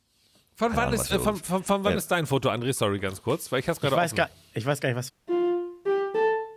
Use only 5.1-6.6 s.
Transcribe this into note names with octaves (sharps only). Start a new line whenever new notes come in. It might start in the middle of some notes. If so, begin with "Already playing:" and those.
F4
G4
A4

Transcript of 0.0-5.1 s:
Von wann, Ahnung, ist, äh, von, von, von wann Äh. ist dein Foto, André? Sorry, ganz kurz, weil ich hab's Ich gerade weiß, gar, ich weiß gar nicht, was